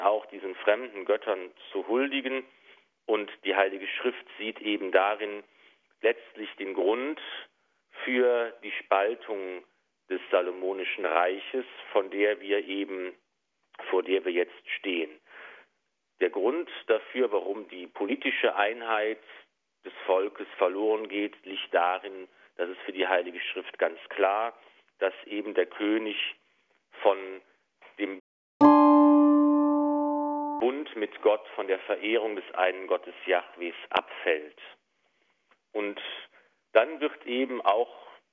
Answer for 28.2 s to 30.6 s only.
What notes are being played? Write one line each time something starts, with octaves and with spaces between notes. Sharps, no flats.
D4 G#5 C6